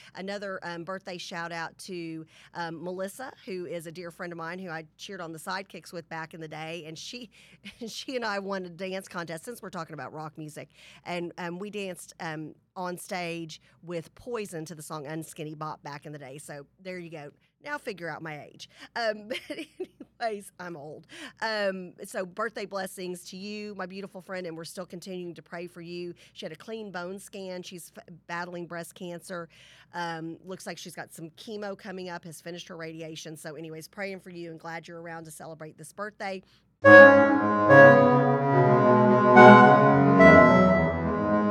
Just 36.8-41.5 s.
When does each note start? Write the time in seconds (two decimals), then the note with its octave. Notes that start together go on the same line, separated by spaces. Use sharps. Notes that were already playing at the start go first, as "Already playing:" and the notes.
36.85 G#2 C#5
36.99 C#4
37.13 G#2
37.27 G#2
37.41 G#3
37.54 G#2
37.69 C#3 C#5
37.83 B3
37.97 C#3
38.11 C#3
38.25 C#3
38.38 C#3
38.52 B2
38.67 G#3
38.81 B2
38.94 G#3
39.09 G#3
39.22 B2
39.36 G#3 F#5
39.50 G#3
39.64 C#3
39.78 C#3
39.92 F#2
40.06 G#3
40.19 E2 E5
40.33 B2
40.48 F#3
40.62 E2
40.75 E2
40.90 E2
41.04 G#3
41.17 G#2
41.32 G#3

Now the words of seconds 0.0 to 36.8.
Another um, birthday shout out to um, Melissa, who is a dear friend of mine who I cheered on the sidekicks with back in the day. And she, she and I won a dance contest since we're talking about rock music. And um, we danced on stage with Poison to the song Unskinny Bop back in the day. So there you go. Now figure out my age. Um, but anyways, I'm old. Um, so birthday blessings to you, my beautiful friend, and we're still continuing to pray for you. She had a clean bone scan. She's f- battling breast cancer. Um, looks like she's got some chemo coming up. Has finished her radiation. So, anyways, praying for you and glad you're around to celebrate this birthday.